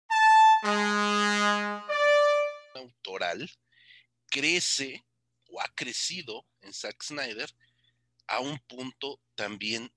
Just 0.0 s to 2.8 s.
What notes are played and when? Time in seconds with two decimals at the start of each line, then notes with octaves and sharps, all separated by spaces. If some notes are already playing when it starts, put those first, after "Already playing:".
0.11 A5
0.65 G#3
1.89 D5